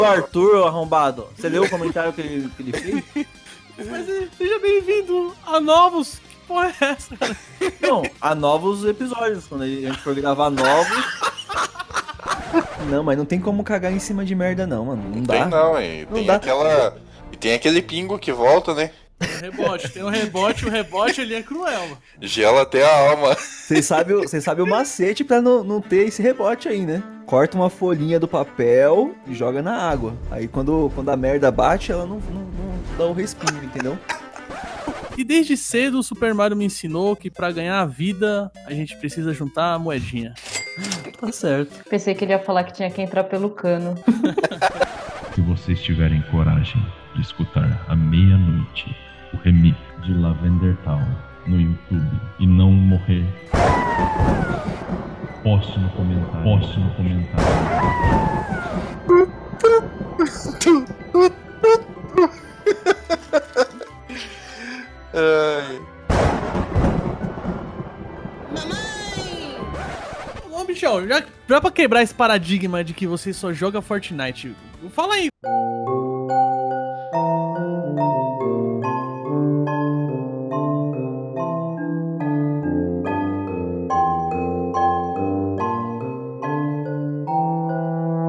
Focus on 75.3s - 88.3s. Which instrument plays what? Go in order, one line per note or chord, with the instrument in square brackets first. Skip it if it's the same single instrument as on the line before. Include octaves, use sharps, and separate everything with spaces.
[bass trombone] A#2 [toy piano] C5 G5
[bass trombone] C3 [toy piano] G4
[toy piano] C5 G5
C5
[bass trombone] E3 [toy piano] E5 A#5
[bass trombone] F3 [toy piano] C5
[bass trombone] D3
[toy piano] E5 A#5
[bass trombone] C3
[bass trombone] A#2 [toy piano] G4
[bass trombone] C3 [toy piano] D5 A5 C6
[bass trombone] D3 [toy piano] G4
[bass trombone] D3 [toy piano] D5 A5 C6
[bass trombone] C3 [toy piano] A#4
[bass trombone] D3 [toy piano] E5 A5 C6
[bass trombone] C3 [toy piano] A#4
[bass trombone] E3 [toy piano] E5 A5 C6
[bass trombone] E3 [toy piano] D4
[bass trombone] D3 [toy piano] A4 D5 F5 A5
[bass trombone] F2 [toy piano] D4
[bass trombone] G2 [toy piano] A4 D5 F5 A5
[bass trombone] F2 [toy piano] A#4
[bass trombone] E2 [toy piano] D5 G5 C6
[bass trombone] F2 [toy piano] A#4
[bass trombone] F2 [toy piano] D5 G5 C6
[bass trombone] G2 [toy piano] A#4
[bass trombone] A#2 [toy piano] D5 F5 A5 C6
[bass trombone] C3 [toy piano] A#4
[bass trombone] D3 [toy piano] D5 F5 A5 C6
[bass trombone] D3 [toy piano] C5
[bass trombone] E3 [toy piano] G5 A#5
[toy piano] C5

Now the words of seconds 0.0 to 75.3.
Arthur, arrombado. Você leu o comentário que ele, que ele fez? Mas seja bem-vindo a Novos. Que porra é essa, cara? Não, há novos episódios. Quando a gente for gravar novos. Não, mas não tem como cagar em cima de merda, não, mano. Não dá. Tem não, hein? Não Tem dá. aquela. E tem aquele pingo que volta, né? Rebote, tem um rebote, o rebote ele é cruel. mano. Gela até a alma. Vocês sabem vocês sabem o macete pra não, não ter esse rebote aí, né? Corta uma folhinha do papel e joga na água. Aí quando, quando a merda bate, ela não, não, não dá o respingo, entendeu? E desde cedo o Super Mario me ensinou que pra ganhar a vida a gente precisa juntar a moedinha. Tá certo. Pensei que ele ia falar que tinha que entrar pelo cano. Se vocês tiverem coragem de escutar à meia-noite o remix de Lavender Town no YouTube e não morrer, poste no comentário. Poste no comentário. Ai. Ô, Michel, já, já pra quebrar esse paradigma de que você só joga Fortnite, fala aí,